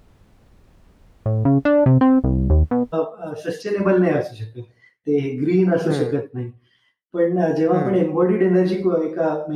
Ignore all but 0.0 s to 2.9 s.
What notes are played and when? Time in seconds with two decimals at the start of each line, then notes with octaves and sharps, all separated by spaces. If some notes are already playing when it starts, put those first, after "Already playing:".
1.26 A2
1.45 C#3
1.65 D4
1.86 C3
2.01 C4
2.24 C2
2.50 D#2
2.71 B2